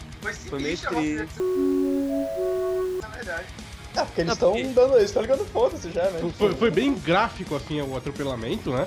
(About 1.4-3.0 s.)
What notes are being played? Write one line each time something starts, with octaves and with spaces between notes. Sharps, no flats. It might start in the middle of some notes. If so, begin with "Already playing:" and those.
Already playing: F#4 E5
C#4
C#5
E5
F#4
C#6